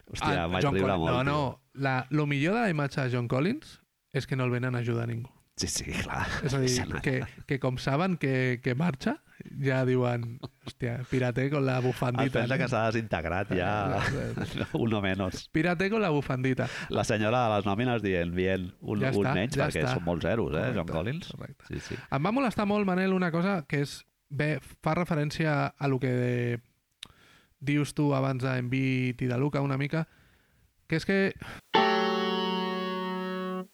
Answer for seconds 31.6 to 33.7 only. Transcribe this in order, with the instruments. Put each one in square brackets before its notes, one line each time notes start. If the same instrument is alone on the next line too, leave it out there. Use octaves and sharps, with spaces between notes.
[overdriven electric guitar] F#3 [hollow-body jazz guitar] A3 G4 A4